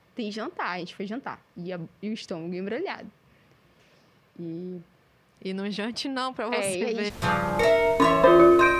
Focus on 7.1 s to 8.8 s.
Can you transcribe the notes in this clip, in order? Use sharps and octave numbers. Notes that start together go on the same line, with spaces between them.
G2 C#3 F3
A#4 E5 C#7
E3 C#4 C#5 E5 C6
C#4 F4 C5
F4
D#5 C6 G6 D7